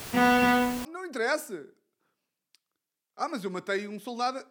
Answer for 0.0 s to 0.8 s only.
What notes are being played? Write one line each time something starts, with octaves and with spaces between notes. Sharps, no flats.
B3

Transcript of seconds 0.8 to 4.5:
Não interessa. Ah, mas eu matei um soldado.